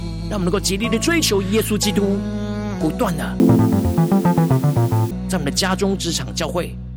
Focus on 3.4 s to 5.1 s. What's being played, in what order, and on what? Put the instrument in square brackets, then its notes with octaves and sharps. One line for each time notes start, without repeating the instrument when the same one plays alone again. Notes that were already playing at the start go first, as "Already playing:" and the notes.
Already playing: [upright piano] F3 A3 C4 E4 A4
[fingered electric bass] A#2
A2
G2
F2
E3
G3
F3
E3
C3
D3
A#2
A2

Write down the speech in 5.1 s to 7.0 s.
在我们的家中、职场、教会